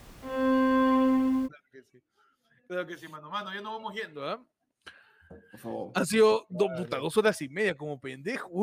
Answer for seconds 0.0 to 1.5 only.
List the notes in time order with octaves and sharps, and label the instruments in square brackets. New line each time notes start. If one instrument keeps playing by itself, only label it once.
[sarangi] C4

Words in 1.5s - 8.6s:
Claro que sí. Claro que sí, mano. Mano, ya nos vamos yendo, ¿ah? Por favor. Ha sido dos, puta, dos horas y media como pendejo.